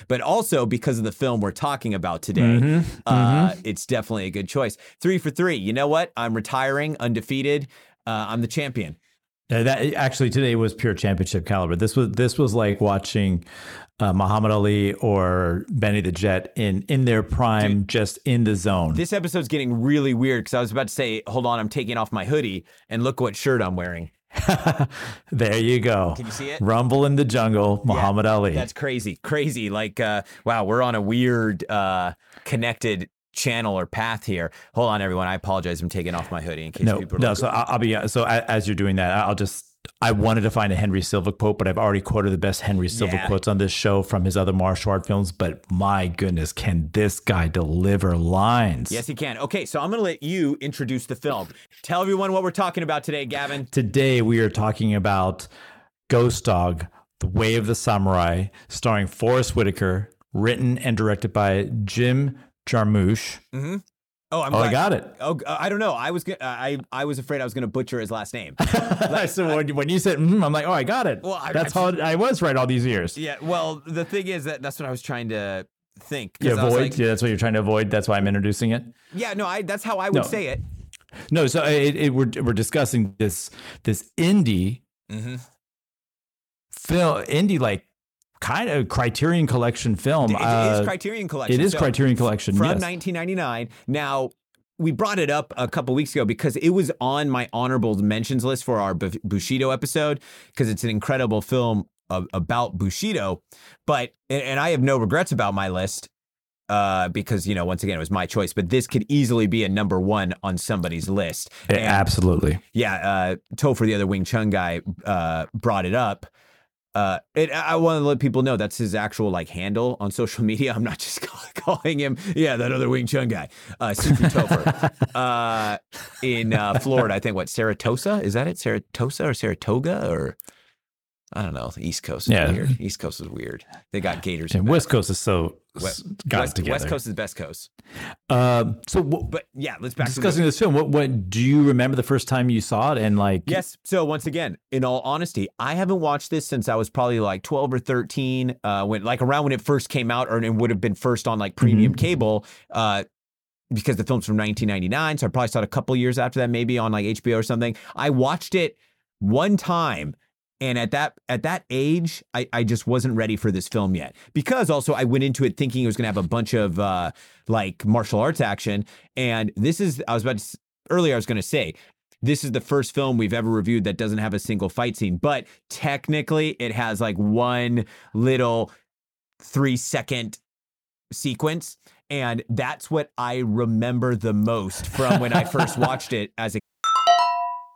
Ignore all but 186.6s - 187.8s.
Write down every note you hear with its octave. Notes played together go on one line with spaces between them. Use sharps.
E6
C6
F5
B5